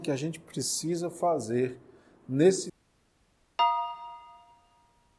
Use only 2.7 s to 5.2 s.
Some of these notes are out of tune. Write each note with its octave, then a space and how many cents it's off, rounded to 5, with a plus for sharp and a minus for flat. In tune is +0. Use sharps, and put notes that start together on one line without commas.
F5 +0 A#5 +30 D#6 -10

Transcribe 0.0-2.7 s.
que a gente precisa fazer nesse